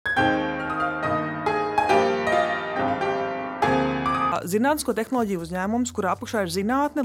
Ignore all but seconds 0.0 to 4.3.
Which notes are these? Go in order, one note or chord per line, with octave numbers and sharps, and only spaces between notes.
G#6
D#2 D#3 G#3 C4 G5 G6
F6
D#6
F5 F6
G1 G2 D#3 A#3 D#5 D#6
G#4 G#5
G#5
G2 F3 A#3 G4 G5
D#5
F4 F5
G#1 G2 F3 G#3 C4 G5
F5
G4 G5
D2 C3 F3 A#3 G#4 G#5
D6
D#6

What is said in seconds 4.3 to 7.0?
zinātnisko tehnoloģiju uzņēmums, kurā apakšā ir zinātne.